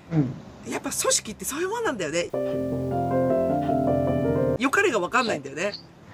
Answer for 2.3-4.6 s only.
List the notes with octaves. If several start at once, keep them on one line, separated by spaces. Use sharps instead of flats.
C3 D5
F1
F1
F2 F5
C3 C5
F1 E5
D3 F5
F5
F1 E5
F1 D5
E2 D5
D3 A#4
C5